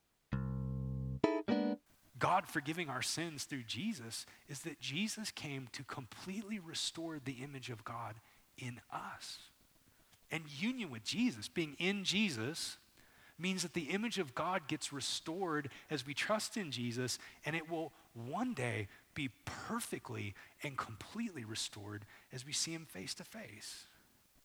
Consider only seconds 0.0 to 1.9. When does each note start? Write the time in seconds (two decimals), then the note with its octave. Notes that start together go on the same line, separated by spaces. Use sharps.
0.33 C2
1.24 D#4 E4 G#4 A4
1.48 G3 G#3 A#3 B3 D4